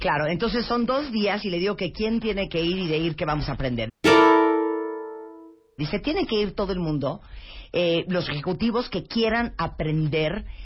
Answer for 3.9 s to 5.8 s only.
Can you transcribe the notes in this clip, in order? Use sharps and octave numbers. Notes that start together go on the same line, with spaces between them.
E4 A4 A#4 D5